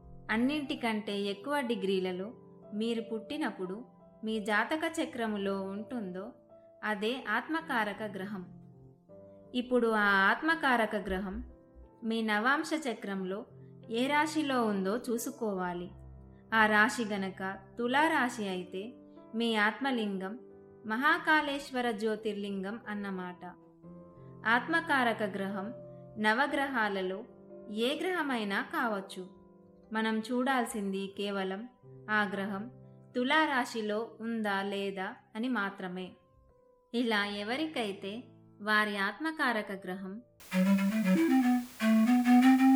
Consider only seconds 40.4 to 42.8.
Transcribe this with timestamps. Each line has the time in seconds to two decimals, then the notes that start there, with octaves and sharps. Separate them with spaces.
40.52 F#3
40.65 G3
40.78 G3
40.91 A3
41.04 F#3
41.16 E4
41.29 C4
41.42 B3
41.81 A3
42.07 B3
42.25 B3
42.42 C4
42.58 C4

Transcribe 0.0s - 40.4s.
అన్నింటికంటే ఎక్కువ డిగ్రీలలో మీరు పుట్టినప్పుడు మీ జాతక చక్రములో ఉంటుందో అదే ఆత్మకారక గ్రహం. ఇప్పుడు ఆ ఆత్మకారక గ్రహం మీ నవాంశ చక్రంలో ఏ రాశిలో ఉందో చూసుకోవాలి. ఆ రాశి గనక తులారాశి అయితే మీ ఆత్మలింగం మహాకాళేశ్వర జ్యోతిర్లింగం అన్నమాట. ఆత్మకారక గ్రహం నవగ్రహాలలో ఏ గ్రహమైనా కావచ్చు. మనం చూడాల్సింది కేవలం ఆ గ్రహం తులారాశిలో ఉందా లేదా అని మాత్రమే. ఇలా ఎవరికైతే వారి ఆత్మకారక గ్రహం